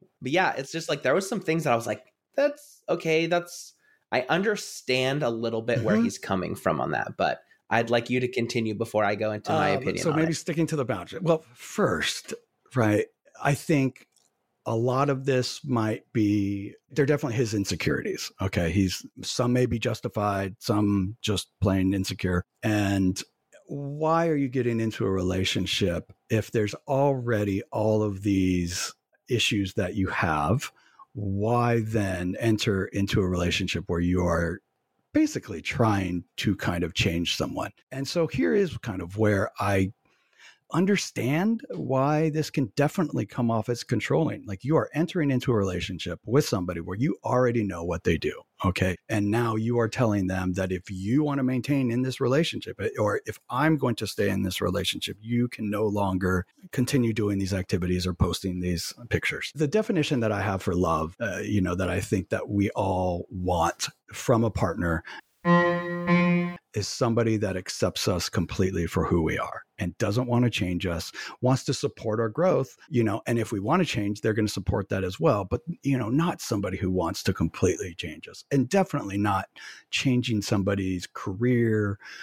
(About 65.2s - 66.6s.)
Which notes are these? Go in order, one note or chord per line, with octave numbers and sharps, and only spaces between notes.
F3
F3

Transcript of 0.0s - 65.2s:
but yeah, it's just like there was some things that I was like, that's okay. That's I understand a little bit mm-hmm. where he's coming from on that, but I'd like you to continue before I go into my uh, opinion. So maybe it. sticking to the boundary. Well, first, right? I think a lot of this might be they're definitely his insecurities okay? He's some may be justified some just plain insecure. And why are you getting into a relationship if there's already all of these issues that you have? Why then enter into a relationship where you are basically trying to kind of change someone? And so here is kind of where i understand why this can definitely come off as controlling. Like you are entering into a relationship with somebody where you already know what they do. Okay. And now you are telling them that if you want to maintain in this relationship, eh, or if I'm going to stay in this relationship, you can no longer continue doing these activities or posting these pictures. The definition that I have for love, uh, you know, that I think that we all want from a partner